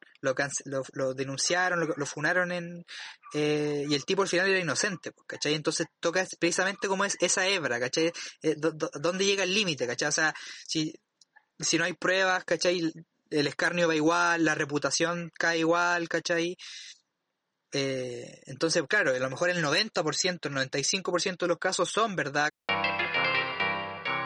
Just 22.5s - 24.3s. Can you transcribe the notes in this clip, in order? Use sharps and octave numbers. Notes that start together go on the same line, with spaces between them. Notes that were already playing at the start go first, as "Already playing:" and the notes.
G2 E3 A#4 C#5
C5 E5
F4 G#4
F2 C3 E3 A#4
C5
G4 A#4
G2 E3 G4 A#4
C3 E3 A#4 C#5